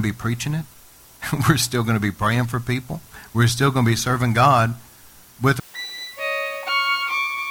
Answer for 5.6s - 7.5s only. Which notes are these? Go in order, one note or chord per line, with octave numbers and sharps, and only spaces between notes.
B6
C#5 D#5
C#6 F6
C#6 D6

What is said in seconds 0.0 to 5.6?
to be preaching it. we're still going to be praying for people. We're still going to be serving God with